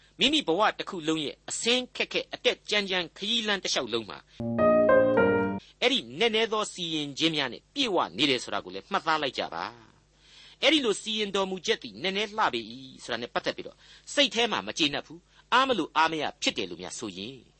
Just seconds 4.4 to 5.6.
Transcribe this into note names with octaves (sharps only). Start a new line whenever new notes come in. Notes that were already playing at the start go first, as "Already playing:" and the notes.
Already playing: A#2
A#1 D#5
A#1 C5
G2 A#4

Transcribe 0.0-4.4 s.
မိမိဘဝတစ်ခုလုံးရဲ့အစင်းခက်ခက်အတက်ကြမ်းကြမ်းခရီးလန်းတစ်လျှောက်လုံးမှာ